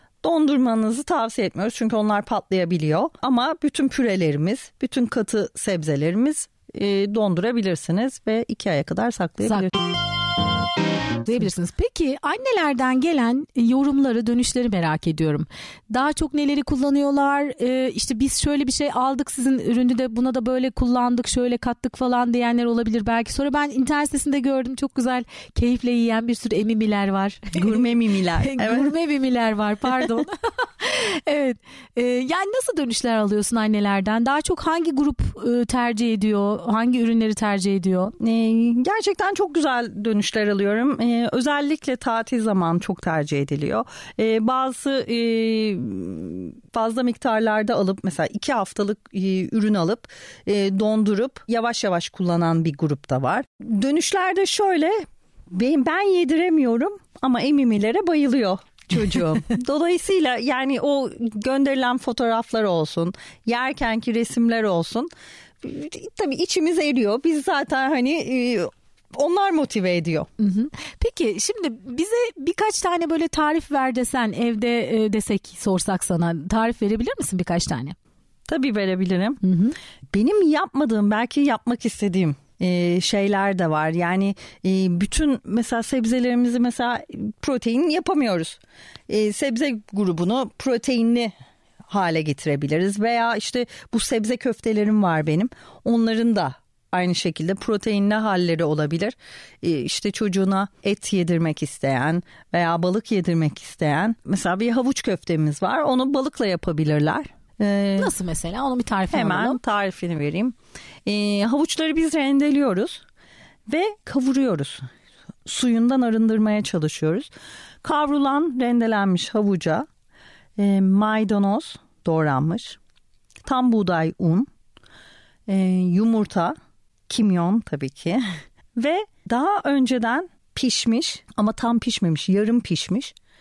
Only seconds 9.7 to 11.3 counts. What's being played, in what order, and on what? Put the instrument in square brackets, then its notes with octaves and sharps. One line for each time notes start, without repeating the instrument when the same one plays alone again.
[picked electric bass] F3 G3 [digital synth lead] G4 [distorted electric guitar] C6
[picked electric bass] G#1 [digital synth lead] F5
[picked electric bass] F2 G#2 D#3
[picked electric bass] E3 G3 [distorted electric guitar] C#4 C5 [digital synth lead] D#4
[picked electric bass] A#1
A#2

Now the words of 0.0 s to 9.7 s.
dondurmanızı tavsiye etmiyoruz. Çünkü onlar patlayabiliyor. Ama bütün pürelerimiz, bütün katı sebzelerimiz e, dondurabilirsiniz ve iki aya kadar saklayabilirsiniz.